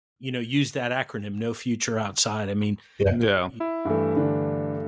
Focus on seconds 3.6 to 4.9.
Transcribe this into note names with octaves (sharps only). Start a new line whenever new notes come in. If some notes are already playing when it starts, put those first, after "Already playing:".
Already playing: E4
G2 E3 A3
D3 D4